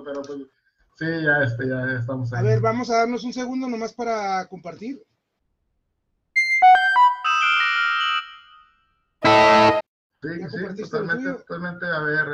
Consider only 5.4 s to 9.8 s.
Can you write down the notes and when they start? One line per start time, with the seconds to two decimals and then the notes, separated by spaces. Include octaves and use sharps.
6.36 C7
6.62 F#5
6.75 G6
6.96 B5
7.25 D#6 E6 G6 D#7 E7
7.41 F6 F#6 C7 D7 E7 G7
7.57 D6 F#6 A#6
7.76 F6
8.00 F#7
9.25 E4 A4 D#5